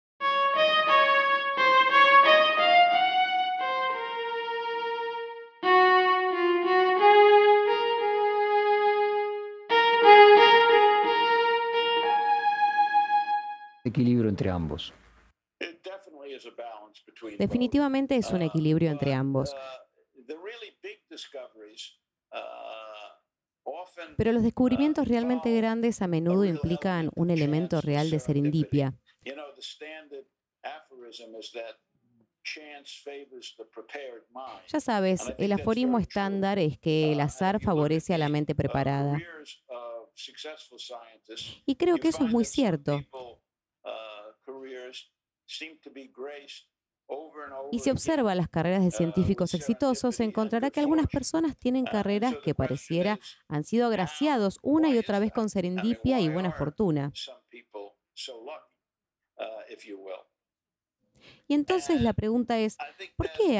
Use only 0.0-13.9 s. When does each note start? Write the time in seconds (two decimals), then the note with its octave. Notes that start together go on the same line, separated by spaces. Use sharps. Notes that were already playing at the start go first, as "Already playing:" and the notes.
0.22 C#5
0.56 D#5
0.89 C#5
1.58 C5
1.91 C#5
2.25 D#5
2.59 F5
2.93 F#5
3.60 C5
3.94 A#4
5.63 F#4
6.32 F4
6.65 F#4
6.99 G#4
7.67 A#4
8.01 G#4
9.70 A#4
10.04 G#4
10.38 A#4
10.72 G#4
11.05 A#4
11.73 A#4
12.07 G#5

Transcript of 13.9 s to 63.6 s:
equilibrio entre ambos? Definitivamente es un equilibrio entre ambos. Pero los descubrimientos realmente grandes a menudo implican un elemento real de serendipia. Ya sabes, el aforismo estándar es que el azar favorece a la mente preparada. Y creo que eso es muy cierto. Y si observa las carreras de científicos exitosos, encontrará que algunas personas tienen carreras que pareciera han sido agraciados una y otra vez con serendipia y buena fortuna. Y entonces la pregunta es, ¿por qué